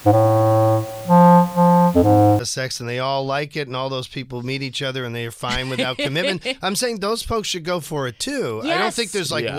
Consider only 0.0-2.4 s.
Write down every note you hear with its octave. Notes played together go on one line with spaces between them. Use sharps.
G#2
A2
F3
F3
F2
G#2